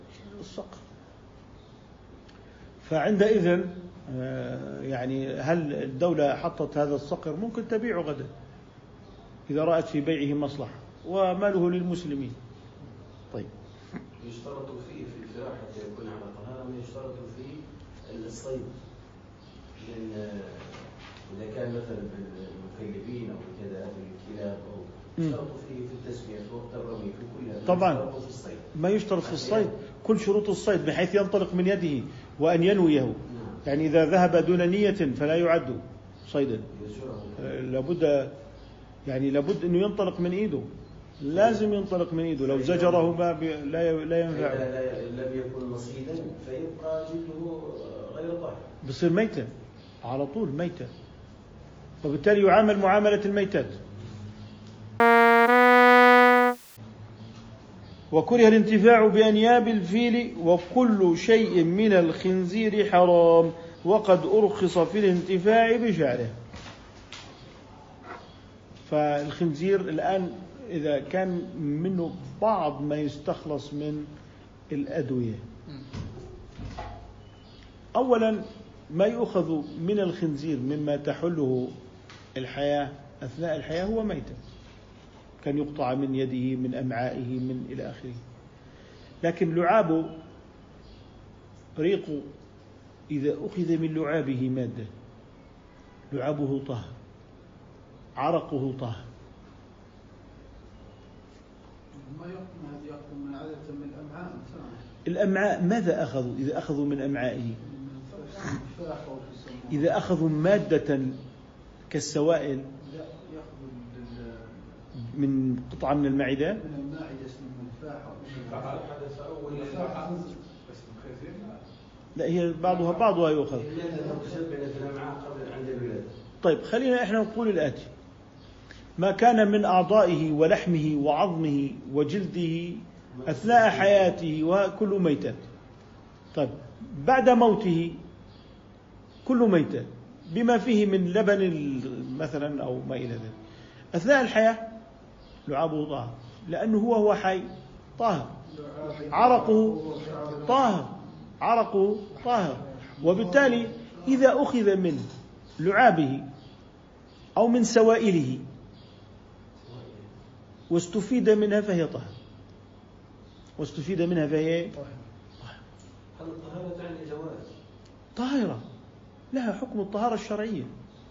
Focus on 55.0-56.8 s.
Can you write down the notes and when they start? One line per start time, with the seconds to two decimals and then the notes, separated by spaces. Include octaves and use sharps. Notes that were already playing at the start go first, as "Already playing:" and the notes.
Already playing: A#3
55.48 B3